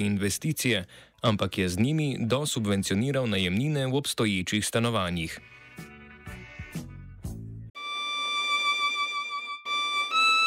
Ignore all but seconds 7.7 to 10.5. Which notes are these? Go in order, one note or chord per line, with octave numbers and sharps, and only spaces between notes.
D6
D6
E6